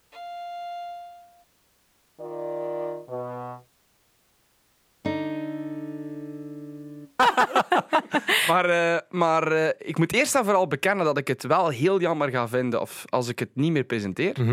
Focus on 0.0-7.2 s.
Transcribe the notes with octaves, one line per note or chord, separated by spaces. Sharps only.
F5
D#3 F4 D5
B2
D3 D#4